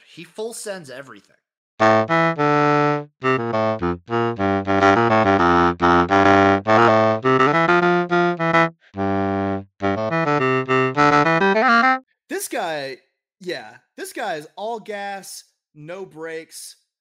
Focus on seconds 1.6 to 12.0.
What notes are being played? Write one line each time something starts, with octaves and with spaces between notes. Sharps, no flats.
A2
E3
D3
C3
A#2
A2
F2
A#2
G2
G2
G2
A#2
A2
G2
F2
F2
G2
G2
A2
A#2
A2
C3
C3
D3
E3
F3
F3
F3
E3
E3
G2
G2
A2
E3
D3
C3
C3
D3
D3
E3
G3
A3
C4
A#3
C4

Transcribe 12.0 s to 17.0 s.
This guy, yeah, this guy is all gas, no brakes,